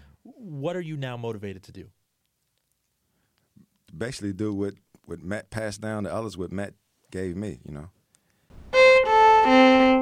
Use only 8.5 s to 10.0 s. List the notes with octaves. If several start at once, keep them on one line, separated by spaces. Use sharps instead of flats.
C5
A4
C4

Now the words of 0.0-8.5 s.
What are you now motivated to do? Basically, do what what Matt passed down to others. What Matt gave me, you know.